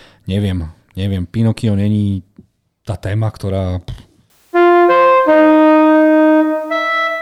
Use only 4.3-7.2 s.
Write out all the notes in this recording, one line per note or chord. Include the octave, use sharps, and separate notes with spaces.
F4
C5
D#4
E5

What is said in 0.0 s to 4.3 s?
neviem, neviem, Pinokio není tá téma, ktorá